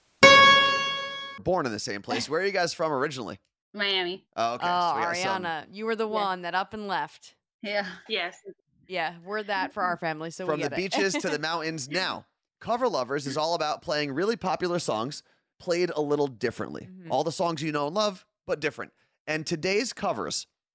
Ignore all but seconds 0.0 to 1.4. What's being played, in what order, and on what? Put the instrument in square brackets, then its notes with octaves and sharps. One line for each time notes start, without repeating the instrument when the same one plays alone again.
[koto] C#5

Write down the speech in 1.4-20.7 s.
born in the same place. Where are you guys from originally? Miami. Oh, okay. oh, So we Ariana, some you were the Yeah. one that up and left. Yeah. Yes. Yeah, we're that for our family. So from we the it. beaches to the mountains. Now, Cover Lovers is all about playing really popular songs played a little differently. Mhm. All the songs you know and love, but different. And today's covers